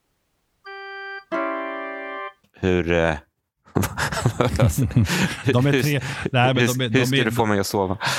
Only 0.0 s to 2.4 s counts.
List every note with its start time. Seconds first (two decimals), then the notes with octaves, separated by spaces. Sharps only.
0.65 G4 G6
1.32 C#4 E4 G4 D5 C6